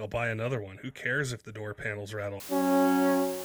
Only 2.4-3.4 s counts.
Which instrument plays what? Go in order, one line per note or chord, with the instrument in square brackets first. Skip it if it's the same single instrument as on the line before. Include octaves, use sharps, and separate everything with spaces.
[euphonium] F#3 [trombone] C#4